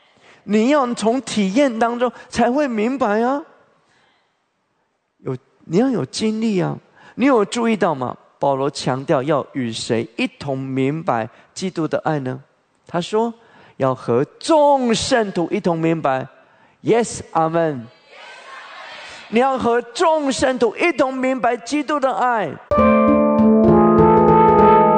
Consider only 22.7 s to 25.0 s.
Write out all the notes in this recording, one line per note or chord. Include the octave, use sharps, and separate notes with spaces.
D5
A3 C5
D4
A3
F4
E3 G#4
E3 A4
G#4
E3 A4
G#4
G#3 A4